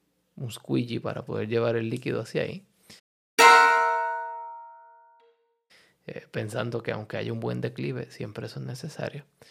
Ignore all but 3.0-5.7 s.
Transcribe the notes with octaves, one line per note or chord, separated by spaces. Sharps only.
A#4 E5 F#5 C6